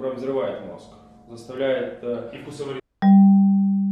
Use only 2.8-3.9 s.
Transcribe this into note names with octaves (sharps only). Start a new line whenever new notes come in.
G3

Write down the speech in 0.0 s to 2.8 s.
прям взрывает мозг. Заставляет... Э, и вкусовой